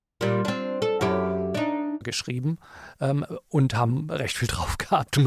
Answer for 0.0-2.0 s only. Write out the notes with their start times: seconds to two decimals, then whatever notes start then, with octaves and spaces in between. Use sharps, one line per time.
0.21 A#2 G3
0.45 C4 D4
0.82 A4
1.01 F#2 E4 G4
1.54 D4 D#4